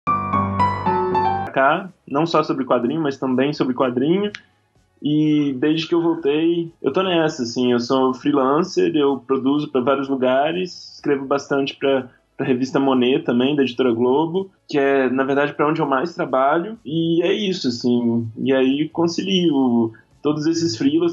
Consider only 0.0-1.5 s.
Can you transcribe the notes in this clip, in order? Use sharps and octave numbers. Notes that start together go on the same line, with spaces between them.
G1 D6
G2 C#6
G1 B5
F#3 A5
G1 A5
G5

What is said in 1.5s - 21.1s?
cá, não só sobre quadrinho, mas também sobre quadrinho. E desde que eu voltei, eu tô nessa, assim, eu sou freelancer, eu produzo para vários lugares, escrevo bastante para a revista Monet também, da editora Globo, que é, na verdade, para onde eu mais trabalho, e é isso, assim, e aí concilio todos esses freelas,